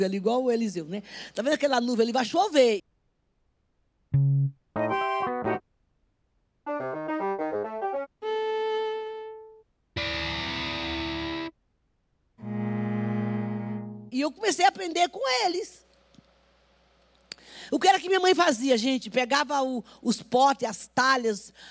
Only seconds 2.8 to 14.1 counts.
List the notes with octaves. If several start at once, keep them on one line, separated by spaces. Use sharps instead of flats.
C#3
A2 D#4 D#5
G4 G5 C6
E5
B3 F#4
A2 D#4 F#4 G4 D#5 F#5
D4
C3
D#3
D#4
G3
D#3
G#2
A3
G4
C#4
A4
E4 D5
A#2 G#3